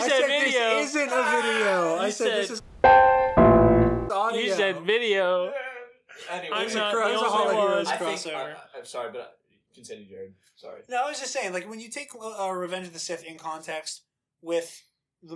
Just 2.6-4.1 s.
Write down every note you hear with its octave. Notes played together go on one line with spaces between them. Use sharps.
C5 G5 A5
A1 A#2 E5 C6